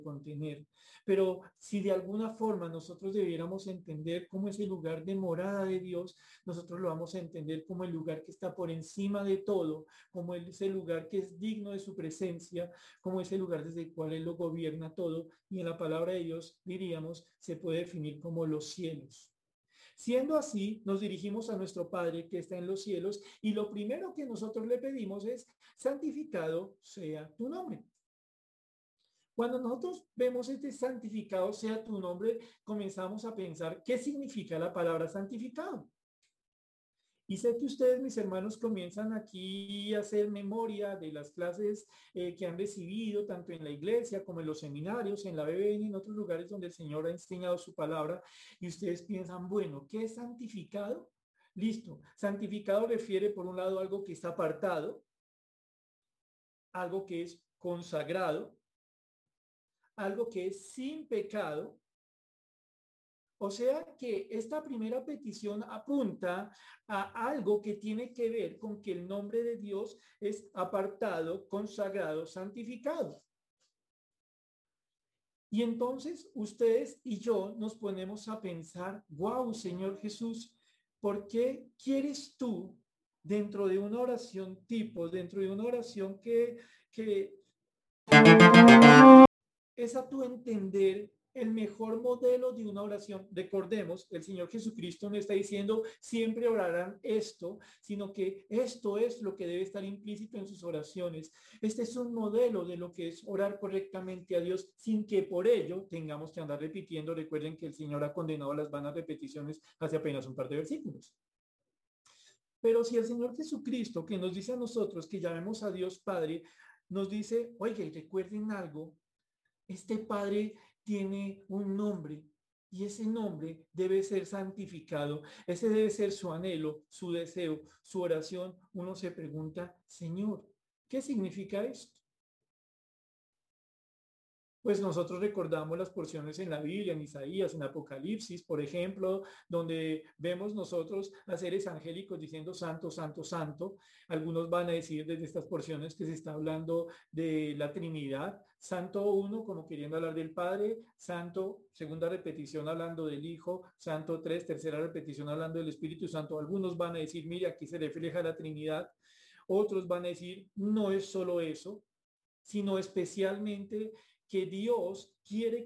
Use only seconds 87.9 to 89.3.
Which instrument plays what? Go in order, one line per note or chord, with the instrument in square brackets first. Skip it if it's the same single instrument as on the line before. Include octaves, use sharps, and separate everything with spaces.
[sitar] D3 [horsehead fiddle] A3
[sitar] E3
F3
[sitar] F3 [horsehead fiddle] A#3
[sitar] C3
D3
[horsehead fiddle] C4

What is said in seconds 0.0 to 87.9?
contener. Pero si de alguna forma nosotros debiéramos entender cómo es el lugar de morada de Dios, nosotros lo vamos a entender como el lugar que está por encima de todo, como es el lugar que es digno de su presencia, como es el lugar desde el cual Él lo gobierna todo. Y en la palabra de Dios diríamos, se puede definir como los cielos. Siendo así, nos dirigimos a nuestro Padre que está en los cielos y lo primero que nosotros le pedimos es, santificado sea tu nombre. Cuando nosotros vemos este santificado sea tu nombre, comenzamos a pensar qué significa la palabra santificado. Y sé que ustedes, mis hermanos, comienzan aquí a hacer memoria de las clases eh, que han recibido, tanto en la iglesia como en los seminarios, en la BBN y en otros lugares donde el Señor ha enseñado su palabra. Y ustedes piensan, bueno, ¿qué es santificado? Listo. Santificado refiere, por un lado, algo que está apartado, algo que es consagrado, algo que es sin pecado o sea que esta primera petición apunta a algo que tiene que ver con que el nombre de Dios es apartado, consagrado, santificado. Y entonces ustedes y yo nos ponemos a pensar, wow, Señor Jesús, ¿por qué quieres tú dentro de una oración tipo, dentro de una oración que, que